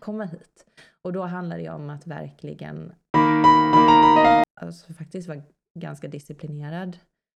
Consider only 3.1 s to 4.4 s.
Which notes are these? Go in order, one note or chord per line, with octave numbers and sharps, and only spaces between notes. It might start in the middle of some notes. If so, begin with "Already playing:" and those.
D#3 A#3 B5
B5
D#3 A#3 B5
A#5
B5
D#5
F5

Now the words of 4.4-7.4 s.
alltså faktiskt vara ganska disciplinerad.